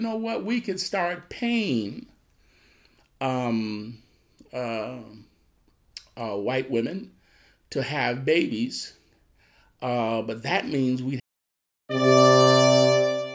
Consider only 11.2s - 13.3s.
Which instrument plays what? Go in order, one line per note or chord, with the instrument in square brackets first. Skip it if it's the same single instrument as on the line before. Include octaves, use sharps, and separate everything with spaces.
[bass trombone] C3 [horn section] D5